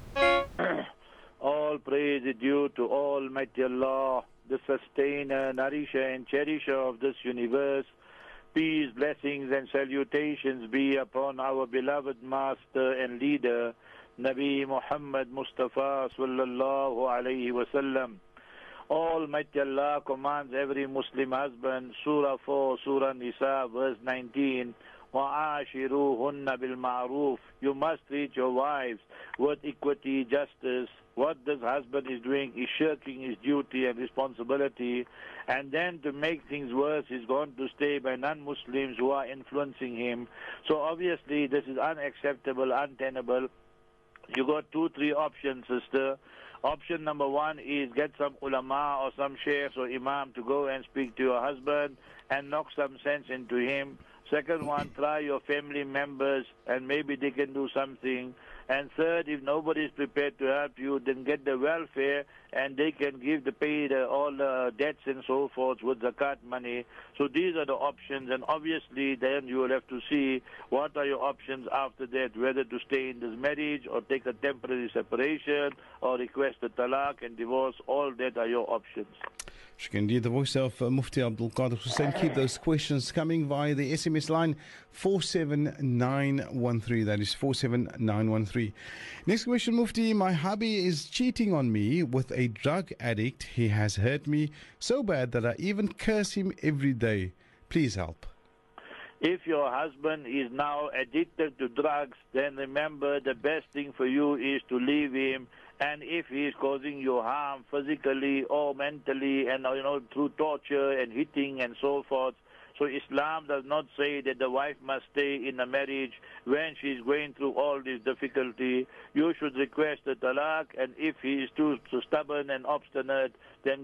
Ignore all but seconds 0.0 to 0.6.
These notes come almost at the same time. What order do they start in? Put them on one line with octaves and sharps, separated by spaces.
C#4 C#5 F4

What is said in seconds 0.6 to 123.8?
All praise is due to Almighty Allah the sustainer, nourisher, and cherisher of this universe. Peace, blessings, and salutations be upon our beloved master and leader, Nabi Muhammad Mustafa sallallahu alayhi wasallam. Almighty Allah commands every Muslim husband, Surah 4, Surah Nisa, verse 19, وَعَاشِرُوهُنَّ بِالْمَعْرُوفِ You must treat your wives with equity, justice, what this husband is doing is shirking his duty and responsibility, and then to make things worse, he's going to stay by non-Muslims who are influencing him. So obviously, this is unacceptable, untenable. You got two, three options, sister. Option number one is get some ulama or some sheikhs or imam to go and speak to your husband and knock some sense into him. Second one, try your family members and maybe they can do something. And third, if nobody is prepared to help you, then get the welfare and they can give the pay the, all the debts and so forth with the zakat money. So these are the options and obviously then you will have to see what are your options after that, whether to stay in this marriage or take a temporary separation or request a talaq and divorce. All that are your options. Indeed, the voice of uh, Mufti Abdul Kader Hoosain. Keep those questions coming via the SMS line 47913. That is 47913. Next question, Mufti. My hubby is cheating on me with a drug addict. He has hurt me so bad that I even curse him every day. Please help. If your husband is now addicted to drugs, then remember the best thing for you is to leave him and if he is causing you harm physically or mentally and you know through torture and hitting and so forth so Islam does not say that the wife must stay in a marriage when she is going through all this difficulty. You should request a talaq, and if he is too, too stubborn and obstinate, then